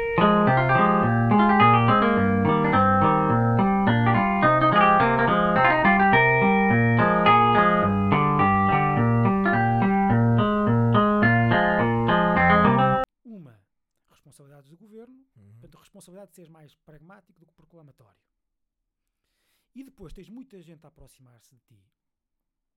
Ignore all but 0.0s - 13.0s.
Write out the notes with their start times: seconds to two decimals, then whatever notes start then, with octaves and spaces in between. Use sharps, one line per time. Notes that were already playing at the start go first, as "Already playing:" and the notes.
Already playing: A#4
0.18 F3 G#3
0.47 C3 G4
0.57 F4
0.69 G4
0.75 F3 G#3
1.03 A#2
1.31 G#3
1.39 F4
1.49 G4
1.60 A#2 G#4
1.74 G4
1.88 G#3 C4
2.02 A#3
2.17 G2
2.45 D#3 G3
2.64 D4
2.73 G2 C4
3.01 D#3 G3
3.30 A#2
3.59 G3
3.87 A#2 D4
4.06 G4
4.14 G3 F4
4.43 C3 D#4
4.61 D#4
4.72 F3 G#3 G#4
4.81 G4
5.00 C3 A#3
5.19 A#3
5.28 F3 G#3
5.56 C3 C4
5.65 F4
5.70 D#4
5.84 G3 F4
6.00 G4
6.12 C3 A#4
6.42 G3
6.70 A#2
6.99 F3 G#3
7.26 A#2 G#4
7.55 F3 G#3
7.82 G2
8.12 D3 G3
8.39 G2 G4
8.69 D3 G3
8.97 A#2
9.25 G3
9.46 F4
9.53 A#2 G4
9.82 G3
10.10 A#2
10.38 G#3
10.67 A#2
10.95 G#3
11.22 A#2 F4
11.51 F3 G#3
11.79 A#2
12.08 F3 G#3
12.36 F2 C4
12.50 G#3
12.65 C3 G3 A#3
12.79 C4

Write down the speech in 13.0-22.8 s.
Uma, responsabilidades do governo, Uhum. portanto, a responsabilidade de seres mais pragmático do que proclamatório. E depois tens muita gente a aproximar-se de ti,